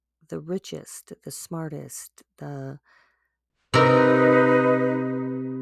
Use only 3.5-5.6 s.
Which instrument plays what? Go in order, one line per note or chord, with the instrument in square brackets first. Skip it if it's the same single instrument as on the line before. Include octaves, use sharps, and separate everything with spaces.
[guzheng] C3 A#4 [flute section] D#4 B4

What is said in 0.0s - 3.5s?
the richest, the smartest, the